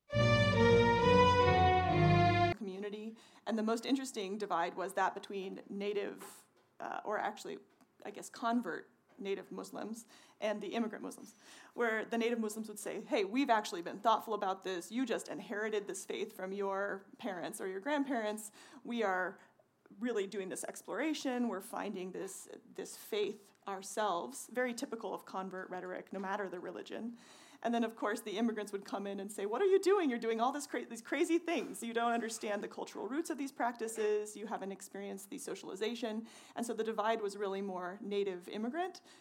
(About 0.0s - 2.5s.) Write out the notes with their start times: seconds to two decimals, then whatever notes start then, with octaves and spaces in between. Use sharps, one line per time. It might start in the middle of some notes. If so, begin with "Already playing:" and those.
0.14 A#1 G#2 F#3 D5
0.57 A#1 A#2 F3 A#4
1.01 F#2 D3 F#3 B4
1.44 F2 D3 F3 F#4
1.88 G#1 G#2 D#3 F#3 F4